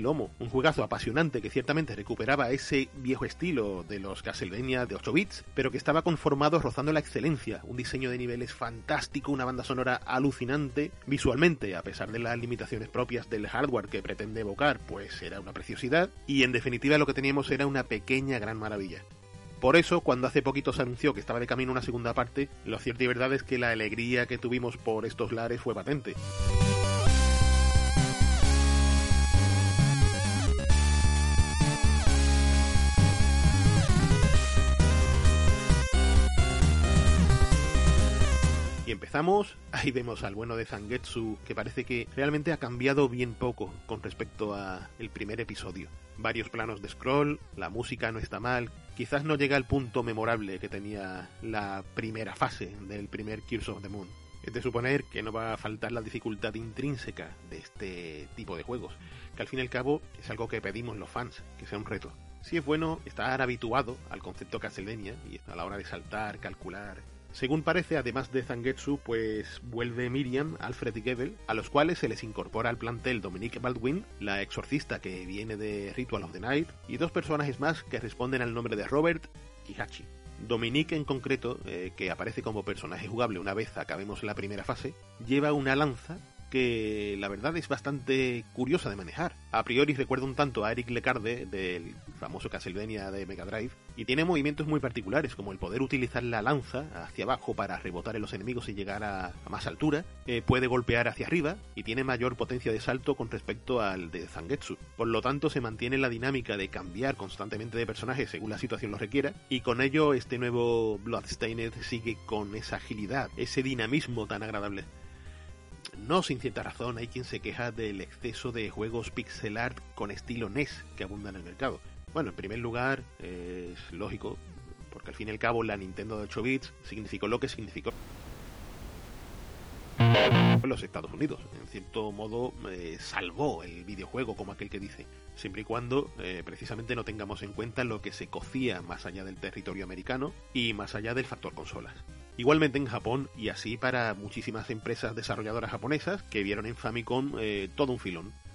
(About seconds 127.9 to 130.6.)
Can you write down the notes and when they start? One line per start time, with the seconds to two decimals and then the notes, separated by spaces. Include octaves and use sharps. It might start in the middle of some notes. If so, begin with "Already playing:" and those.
130.00 A#2
130.14 G4 A4 A#4 C5 D#5
130.31 A#2 F3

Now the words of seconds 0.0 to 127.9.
lomo, un juegazo apasionante que ciertamente recuperaba ese viejo estilo de los Castlevania de 8 bits, pero que estaba conformado rozando la excelencia, un diseño de niveles fantástico, una banda sonora alucinante, visualmente, a pesar de las limitaciones propias del hardware que pretende evocar, pues era una preciosidad y en definitiva lo que teníamos era una pequeña gran maravilla. Por eso, cuando hace poquito se anunció que estaba de camino una segunda parte, lo cierto y verdad es que la alegría que tuvimos por estos lares fue patente. Y empezamos, ahí vemos al bueno de Zangetsu, que parece que realmente ha cambiado bien poco con respecto a el primer episodio. Varios planos de scroll, la música no está mal, quizás no llega al punto memorable que tenía la primera fase del primer Gears of the Moon. Es de suponer que no va a faltar la dificultad intrínseca de este tipo de juegos, que al fin y al cabo es algo que pedimos los fans, que sea un reto. Sí es bueno estar habituado al concepto Castlevania y a la hora de saltar, calcular, según parece, además de Zangetsu, pues vuelve Miriam, Alfred y Gebel, a los cuales se les incorpora al plantel Dominique Baldwin, la exorcista que viene de Ritual of the Night, y dos personajes más que responden al nombre de Robert y Hachi. Dominique en concreto, eh, que aparece como personaje jugable una vez acabemos la primera fase, lleva una lanza que la verdad es bastante curiosa de manejar. A priori recuerda un tanto a Eric Lecarde del famoso Castlevania de Mega Drive y tiene movimientos muy particulares como el poder utilizar la lanza hacia abajo para rebotar en los enemigos y llegar a, más altura, eh, puede golpear hacia arriba y tiene mayor potencia de salto con respecto al de Zangetsu. Por lo tanto se mantiene la dinámica de cambiar constantemente de personaje según la situación lo requiera y con ello este nuevo Bloodstained sigue con esa agilidad, ese dinamismo tan agradable. No sin cierta razón hay quien se queja del exceso de juegos pixel art con estilo NES que abundan en el mercado. Bueno, en primer lugar, es lógico, porque al fin y al cabo la Nintendo de 8 bits significó lo que significó